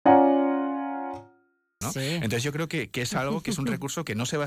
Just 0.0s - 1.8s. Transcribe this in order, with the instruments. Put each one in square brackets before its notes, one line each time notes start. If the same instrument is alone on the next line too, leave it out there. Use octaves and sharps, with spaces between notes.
[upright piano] C#4 F4 D5 F#5 G#5 A#5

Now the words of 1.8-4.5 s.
Entonces yo creo que, es algo que es un recurso que no se va a